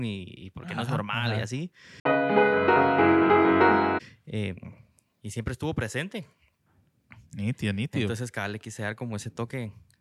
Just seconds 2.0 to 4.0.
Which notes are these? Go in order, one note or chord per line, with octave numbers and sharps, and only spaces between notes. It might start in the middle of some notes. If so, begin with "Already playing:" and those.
C#3 B4 D#5
G#3
G#4 B4
F#2
F#4 A#4
C#3
F#2 E4 G#4
F#2
E4 G#4
F#2
F#4 A#4
G#3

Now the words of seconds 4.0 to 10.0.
Eh, y siempre estuvo presente. Nítido, nítido. Entonces cada vez le quise dar como ese toque